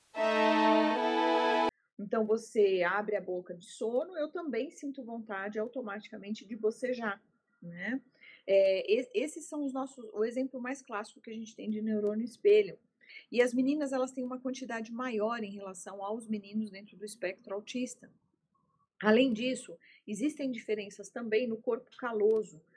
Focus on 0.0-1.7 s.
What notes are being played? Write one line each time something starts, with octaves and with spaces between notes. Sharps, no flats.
A3 D#4 A4 E5
B3 E4 A4 G#5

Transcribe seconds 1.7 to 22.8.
Então, você abre a boca de sono, eu também sinto vontade automaticamente de bocejar, né? É, esses são os nossos, o exemplo mais clássico que a gente tem de neurônio espelho. E as meninas elas têm uma quantidade maior em relação aos meninos dentro do espectro autista. Além disso, existem diferenças também no corpo caloso.